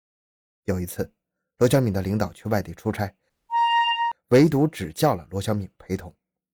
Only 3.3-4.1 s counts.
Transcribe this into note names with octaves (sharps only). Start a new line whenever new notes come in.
A#5